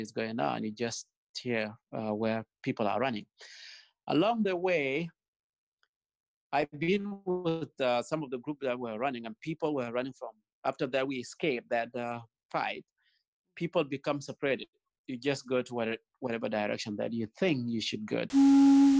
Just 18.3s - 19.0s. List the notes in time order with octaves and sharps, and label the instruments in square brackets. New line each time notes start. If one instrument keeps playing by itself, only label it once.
[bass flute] C#4